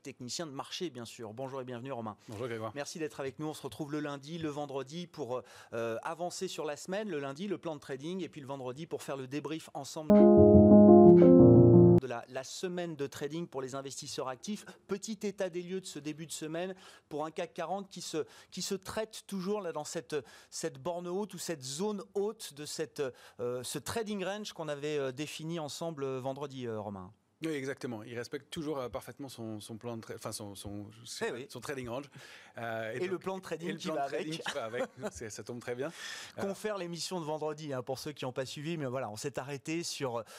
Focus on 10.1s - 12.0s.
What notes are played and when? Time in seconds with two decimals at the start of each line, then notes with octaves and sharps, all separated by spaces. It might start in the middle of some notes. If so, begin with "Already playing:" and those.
Already playing: G#3
10.20 F4
10.37 G#2
10.54 G#2
10.71 G#3
10.88 F4
11.05 F3
11.22 C4
11.39 A#2
11.55 A#2
11.73 F3